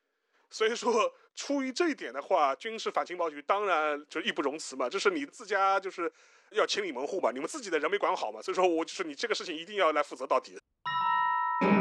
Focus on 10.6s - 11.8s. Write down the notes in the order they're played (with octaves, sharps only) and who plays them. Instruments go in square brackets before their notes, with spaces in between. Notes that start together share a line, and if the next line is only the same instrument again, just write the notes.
[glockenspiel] B5 E6 A#6
A#5
[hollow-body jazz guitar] G3 G#3 C#4 [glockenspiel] A#6 D7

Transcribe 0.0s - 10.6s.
所以说出于这一点的话，军事反情报局当然就义不容辞嘛，这是你自家就是要清理门户嘛，你们自己的人没管好嘛，所以说我就是你这个事情一定要来负责到底。